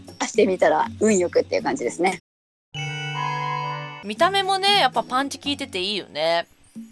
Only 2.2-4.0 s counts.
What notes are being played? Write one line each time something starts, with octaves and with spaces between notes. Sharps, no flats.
D3 A#4 B4 G5 C#7 E7 F#7
B3 C#5 G#5 A#5 C6
D4